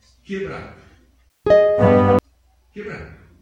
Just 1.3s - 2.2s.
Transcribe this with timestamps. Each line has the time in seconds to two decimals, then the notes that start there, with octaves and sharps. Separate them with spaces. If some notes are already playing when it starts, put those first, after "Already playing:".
1.46 G#4 D#5
1.78 G2 B3